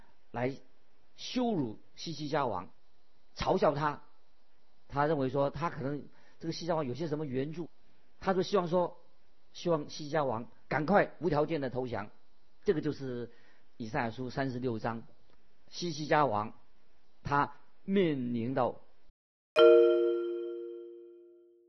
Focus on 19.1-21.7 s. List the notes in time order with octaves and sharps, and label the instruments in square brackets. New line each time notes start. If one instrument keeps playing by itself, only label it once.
[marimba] F4 A#4 D#5